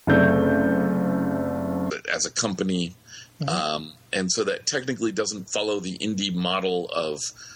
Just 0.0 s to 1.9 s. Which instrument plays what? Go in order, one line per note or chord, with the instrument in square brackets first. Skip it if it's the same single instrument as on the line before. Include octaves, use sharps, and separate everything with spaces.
[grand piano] F#1 C3 A3 A4 D5 G6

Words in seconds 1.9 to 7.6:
a as a company um, and so that technically doesn't follow the indie model of